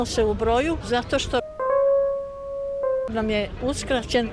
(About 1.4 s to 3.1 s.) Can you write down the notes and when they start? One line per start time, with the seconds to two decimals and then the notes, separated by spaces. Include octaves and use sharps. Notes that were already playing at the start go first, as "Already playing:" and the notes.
Already playing: D#5
1.60 C5
1.70 C#5
2.83 C5